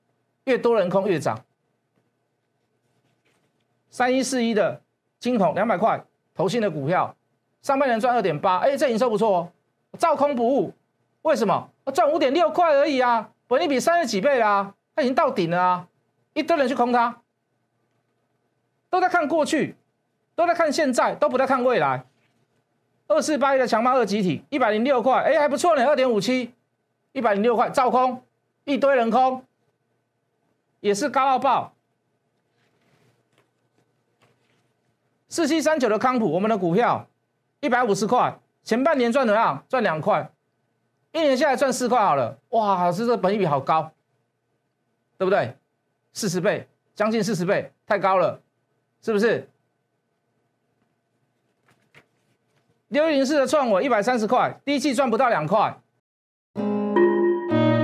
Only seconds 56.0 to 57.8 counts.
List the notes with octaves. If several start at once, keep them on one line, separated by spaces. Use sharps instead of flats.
G3 G#3 C4
F4
A#2 D#4